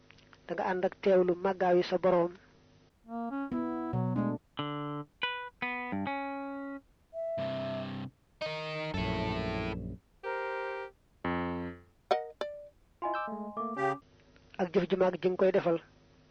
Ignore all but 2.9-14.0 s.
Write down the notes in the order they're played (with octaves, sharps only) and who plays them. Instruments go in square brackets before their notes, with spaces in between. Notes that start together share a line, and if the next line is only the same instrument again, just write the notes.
[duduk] A#3
C#4
[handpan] B3 [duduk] E4
[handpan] B2 [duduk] F#3
[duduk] G#3 [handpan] A3 D4
[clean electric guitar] D3
B4
B3
G2
C#4
[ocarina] E5
[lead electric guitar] G2 C3
[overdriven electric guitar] D#4 A#4
[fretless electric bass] A#1 F#2 [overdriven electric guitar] E4 A4
[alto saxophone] G4 [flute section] A#4 C5
[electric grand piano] F2
[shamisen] A#4 D#5 F#5
D5
[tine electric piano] E4 F4 [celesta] D#5 G#5 C6
[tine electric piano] D6 E6 G6
G#3 A3
[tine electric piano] A3 A#3 [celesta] D6
[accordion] C#3 G4 [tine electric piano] C#4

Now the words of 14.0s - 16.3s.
ak jëf ju màgg ji nga koy defal.